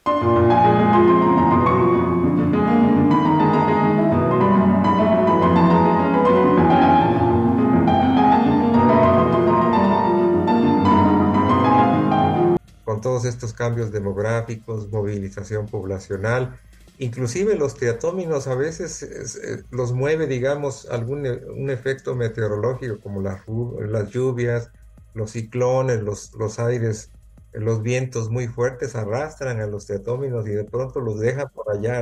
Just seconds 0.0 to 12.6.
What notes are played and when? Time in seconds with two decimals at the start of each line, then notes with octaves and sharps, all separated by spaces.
0.06 D4 C6
0.21 A#2
0.36 A#2
0.50 F3 G#5
0.64 G#3
0.80 G#3
0.93 F3 C6
1.08 C4 C6
1.22 C#3 A#5
1.37 E2 A#5
1.51 B2 C6
1.66 F#3 C#6
1.80 F3
1.95 F2
2.09 F2
2.24 D3
2.39 D3
2.53 G#3
2.68 A#3
2.82 D3
2.96 D3
3.10 D#3 B5
3.25 D#3 A#5
3.40 G#3 A5
3.53 G#3 A#5
3.68 G#3
3.83 D#3
3.98 E4
4.12 B2
4.27 F#3 C6
4.41 G3 B5
4.55 F#2
4.69 F#2
4.84 G#2 B5
4.99 A3
5.12 F#3
5.27 E3 B5
5.42 F2 C6
5.56 E3 A5
5.70 G#3 A#5
5.85 G#3
5.99 C#4
6.14 B3 B5
6.25 F#3 C6
6.37 B5
6.44 D3
6.57 E2 G#5
6.70 C#4 G5
6.82 G#5
6.87 E2
7.01 A#2 A5
7.16 A#2
7.30 A#2
7.45 C3
7.58 G#3
7.73 E2
7.87 C3 G5
8.03 C3 F#5
8.16 G#3 G#5
8.31 A#3 A5
8.46 D3
8.60 A#3
8.74 B2 A#5
8.89 A3 B5
9.03 B2 C6
9.18 E2 C6
9.32 F3 C6
9.46 A3 A#5
9.61 A#3 A#5
9.73 G3 A5
9.84 A#5
9.90 G3
10.05 F3
10.19 F3
10.34 G#2
10.47 A#3 A5
10.63 D3
10.77 G2
10.85 B5
10.91 G#2 A#5
11.06 G#2
11.20 G#2
11.34 C4 B5
11.49 B2 C6
11.64 C4 G#5
11.78 G#3 F5
11.93 D#3
12.08 D#3 G5
12.22 G#2 F#5
12.36 F3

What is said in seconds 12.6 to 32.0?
con todos estos cambios demográficos, movilización poblacional, inclusive los triatóminos a veces eh, los mueve, digamos, algún e, un efecto meteorológico como las, las lluvias, los ciclones, los, los aires, los vientos muy fuertes arrastran a los triatóminos y de pronto los dejan por allá,